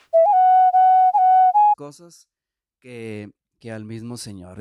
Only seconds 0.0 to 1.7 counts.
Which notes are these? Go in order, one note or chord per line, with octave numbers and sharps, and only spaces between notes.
E5
G#5
F#5
F#5
G#5
F#5
G#5